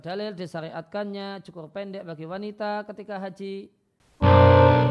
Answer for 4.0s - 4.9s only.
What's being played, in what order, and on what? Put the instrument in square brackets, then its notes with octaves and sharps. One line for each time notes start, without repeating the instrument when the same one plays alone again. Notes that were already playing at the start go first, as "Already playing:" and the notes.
[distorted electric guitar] B1 [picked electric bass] F#2 [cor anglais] D4 [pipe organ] A#4 C5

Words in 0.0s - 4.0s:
dalil disyariatkannya cukur pendek bagi wanita ketika haji.